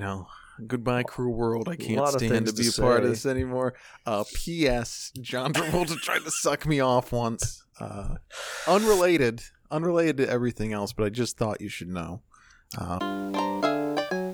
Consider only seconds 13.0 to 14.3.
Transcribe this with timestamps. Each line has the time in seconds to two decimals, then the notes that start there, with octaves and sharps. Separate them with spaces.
13.01 G2 F4
13.34 D4 C5 A#5
13.63 D3 G#4 E5 F5
13.97 D5 G5
14.11 F#3 G#5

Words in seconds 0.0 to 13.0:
know. Goodbye, cruel world. I can't stand to be to a part of this anymore. Uh, P.S. John Travolta tried to suck me off once. Uh, unrelated, unrelated to everything else, but I just thought you should know. Uh,